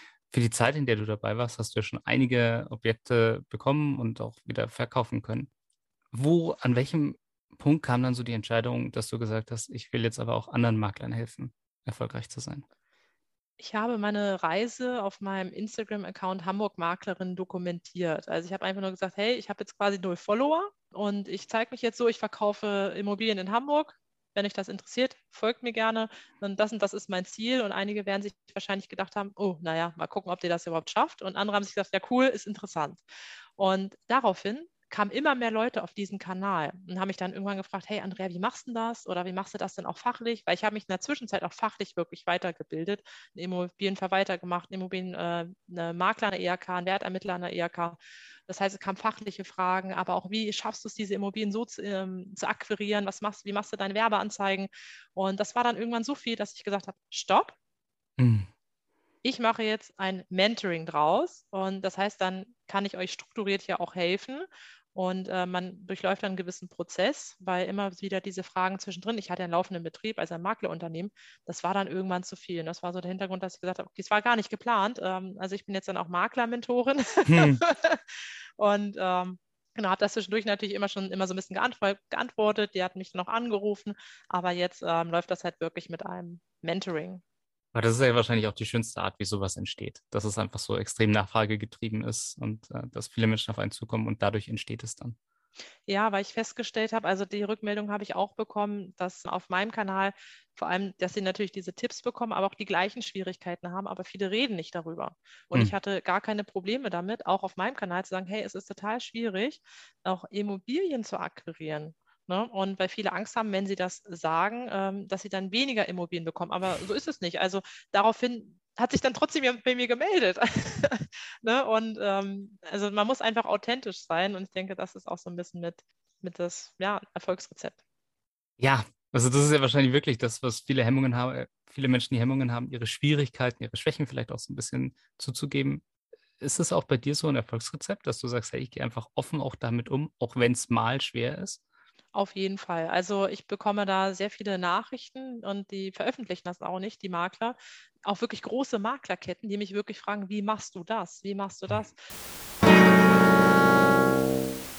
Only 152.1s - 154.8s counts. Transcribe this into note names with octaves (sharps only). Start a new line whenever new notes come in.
C2 G#2 F#3 A3 C#4 D#4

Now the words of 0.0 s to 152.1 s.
für die Zeit, in der du dabei warst, hast du ja schon einige Objekte bekommen und auch wieder verkaufen können. Wo, an welchem Punkt kam dann so die Entscheidung, dass du gesagt hast, ich will jetzt aber auch anderen Maklern helfen, erfolgreich zu sein? Ich habe meine Reise auf meinem Instagram-Account Hamburg Maklerin dokumentiert. Also ich habe einfach nur gesagt, hey, ich habe jetzt quasi null Follower und ich zeige mich jetzt so, ich verkaufe Immobilien in Hamburg. Wenn euch das interessiert, folgt mir gerne. Und das und das ist mein Ziel. Und einige werden sich wahrscheinlich gedacht haben, oh, naja, mal gucken, ob ihr das überhaupt schafft. Und andere haben sich gesagt, ja, cool, ist interessant. Und daraufhin kamen immer mehr Leute auf diesen Kanal und haben mich dann irgendwann gefragt, hey Andrea, wie machst du das? Oder wie machst du das denn auch fachlich? Weil ich habe mich in der Zwischenzeit auch fachlich wirklich weitergebildet, einen Immobilienverwalter gemacht, einen Immobilienmakler äh, der IHK, einen Wertermittler an der IHK. Das heißt, es kamen fachliche Fragen, aber auch, wie schaffst du es, diese Immobilien so zu, ähm, zu akquirieren? Was machst, wie machst du deine Werbeanzeigen? Und das war dann irgendwann so viel, dass ich gesagt habe, stopp. Mhm ich mache jetzt ein Mentoring draus und das heißt, dann kann ich euch strukturiert hier auch helfen und äh, man durchläuft dann einen gewissen Prozess, weil immer wieder diese Fragen zwischendrin, ich hatte einen laufenden Betrieb, also ein Maklerunternehmen, das war dann irgendwann zu viel. Und das war so der Hintergrund, dass ich gesagt habe, okay, es war gar nicht geplant. Ähm, also ich bin jetzt dann auch Makler-Mentorin. Hm. und ähm, Genau, habe das zwischendurch natürlich immer schon immer so ein bisschen geantwortet. Die hat mich dann auch angerufen, aber jetzt ähm, läuft das halt wirklich mit einem Mentoring. Aber das ist ja wahrscheinlich auch die schönste Art, wie sowas entsteht. Dass es einfach so extrem nachfragegetrieben ist und äh, dass viele Menschen auf einen zukommen und dadurch entsteht es dann. Ja, weil ich festgestellt habe, also die Rückmeldung habe ich auch bekommen, dass auf meinem Kanal vor allem, dass sie natürlich diese Tipps bekommen, aber auch die gleichen Schwierigkeiten haben, aber viele reden nicht darüber. Und hm. ich hatte gar keine Probleme damit, auch auf meinem Kanal zu sagen, hey, es ist total schwierig, auch Immobilien zu akquirieren. Ne? Und weil viele Angst haben, wenn sie das sagen, ähm, dass sie dann weniger Immobilien bekommen. Aber so ist es nicht. Also daraufhin hat sich dann trotzdem bei mir gemeldet. ne? Und ähm, also man muss einfach authentisch sein und ich denke, das ist auch so ein bisschen mit, mit das ja, Erfolgsrezept. Ja, also das ist ja wahrscheinlich wirklich das, was viele Hemmungen haben, äh, viele Menschen, die Hemmungen haben, ihre Schwierigkeiten, ihre Schwächen vielleicht auch so ein bisschen zuzugeben. Ist es auch bei dir so ein Erfolgsrezept, dass du sagst, hey, ich gehe einfach offen auch damit um, auch wenn es mal schwer ist? Auf jeden Fall. Also ich bekomme da sehr viele Nachrichten und die veröffentlichen das auch nicht, die Makler. Auch wirklich große Maklerketten, die mich wirklich fragen, wie machst du das? Wie machst du das?